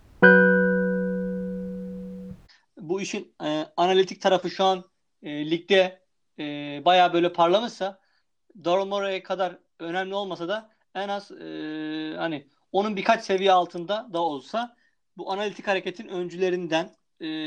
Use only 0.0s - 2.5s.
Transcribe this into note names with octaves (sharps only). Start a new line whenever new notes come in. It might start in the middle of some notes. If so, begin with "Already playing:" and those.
F#3 B4 F#6 G6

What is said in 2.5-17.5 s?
bu işin e, analitik tarafı şu an e, ligde e, bayağı böyle parlamışsa Daryl Morey'e kadar önemli olmasa da en az e, hani onun birkaç seviye altında da olsa bu analitik hareketin öncülerinden e,